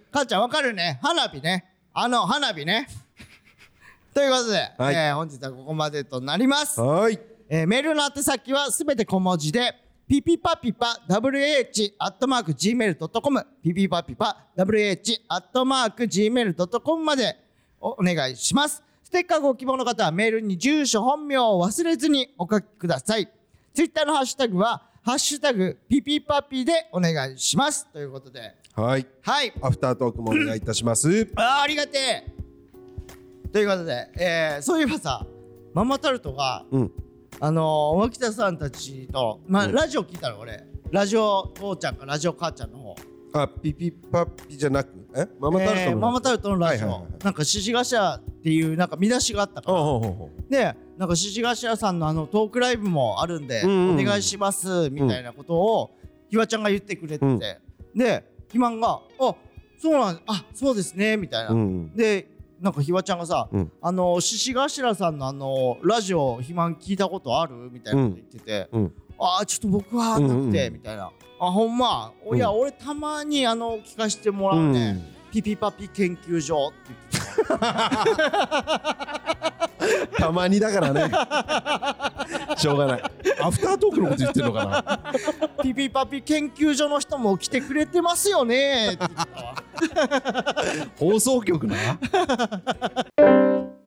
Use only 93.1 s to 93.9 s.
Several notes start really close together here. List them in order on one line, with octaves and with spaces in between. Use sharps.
D4 G3 C4